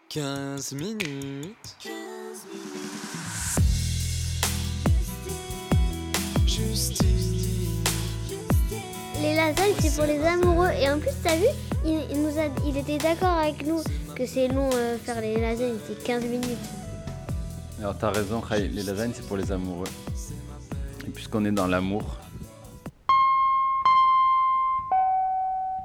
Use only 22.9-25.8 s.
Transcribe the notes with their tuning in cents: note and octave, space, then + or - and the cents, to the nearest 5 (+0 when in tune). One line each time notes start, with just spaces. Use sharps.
C6 +35
C6 +5
F#5 +35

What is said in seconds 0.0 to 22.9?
15 minutes. 15 minutes. Justine. Les lasagnes c'est pour les amoureux. Et en plus t'as vu il, nous a, il était d'accord avec nous que c'est long euh, faire les lasagnes. C'est 15 minutes. Alors t'as raison, Khaï, les lasagnes c'est pour les amoureux. Et puisqu'on est dans l'amour,